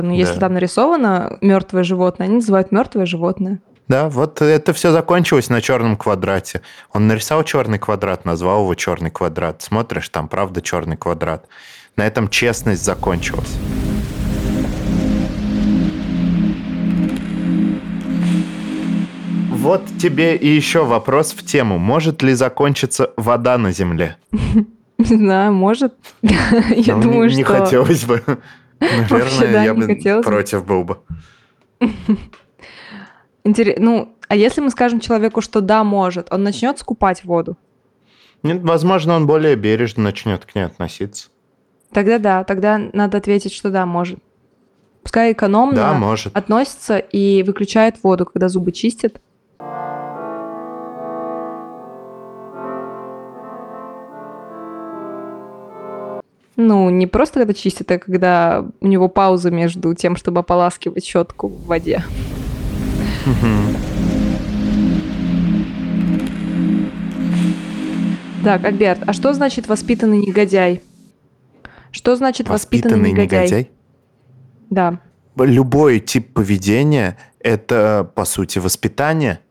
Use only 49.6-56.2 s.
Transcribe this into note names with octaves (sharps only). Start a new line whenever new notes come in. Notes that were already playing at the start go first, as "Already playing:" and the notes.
Already playing: D3 F3 A#3
D4
C#3 E3 A3 C#4
B3
C#3 E3 A3
C3 F3 A3
C3 F3 A3 C#4
C4
C#4
C4
C#3 F3 A3 B3
C4
B3
C4
C#3 F3 A3 D4
E4
C3 F3 G#3
C3 F3 G#3 A4